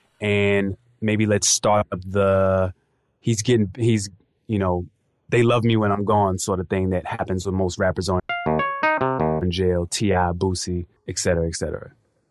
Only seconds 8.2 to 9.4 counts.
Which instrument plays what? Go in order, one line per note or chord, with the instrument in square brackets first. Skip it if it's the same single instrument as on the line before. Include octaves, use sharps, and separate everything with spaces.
[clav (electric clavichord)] F5
D#2
C#5
D#4
C3
D#2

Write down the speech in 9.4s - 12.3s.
in jail, T.I., Boosie, et cetera, et cetera.